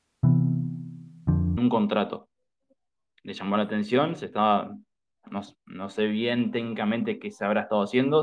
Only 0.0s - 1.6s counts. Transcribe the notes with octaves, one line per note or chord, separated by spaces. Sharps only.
C3 E3 B3
F2 D3 F3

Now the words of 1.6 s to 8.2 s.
un contrato. Le llamó la atención, se estaba, no, sé bien técnicamente qué se habrá estado haciendo,